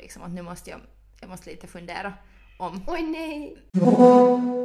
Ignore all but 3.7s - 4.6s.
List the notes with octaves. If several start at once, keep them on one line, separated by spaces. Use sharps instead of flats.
F#3
F3
B3
G#3
B3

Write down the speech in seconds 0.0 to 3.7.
liksom, att nu måste jag, jag måste lite fundera om. Oj nej!